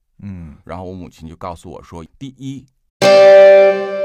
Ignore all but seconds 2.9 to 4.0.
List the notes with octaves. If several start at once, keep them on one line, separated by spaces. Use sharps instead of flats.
G3 C5 D5